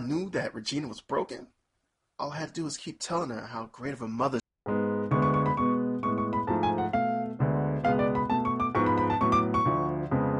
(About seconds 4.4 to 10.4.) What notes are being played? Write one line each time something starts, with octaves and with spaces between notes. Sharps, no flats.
G#2 G#3 B3
D2 D3 G#3 B3 C#6
C#6
C#6
B5
B2 G#3 B3 C#6
A2 G#3 B3 C#6
C#6
B5
G#2 F3 A3 A5
G#5
F#5
B2 A3 F5
D2 D3 G#3 B3
C#2 B2 G#3 B3 F5
D5
B5
B2 A3 A5
C#6
D6
G#2 F3 B3 C#6
B5
B5
A5
A2 F#3 B3 C#6
D6
C#6
D2 D3 F3
F2 C#3 G#3 B3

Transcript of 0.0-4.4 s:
knew that Regina was broken, all I had to do was keep telling her how great of a mother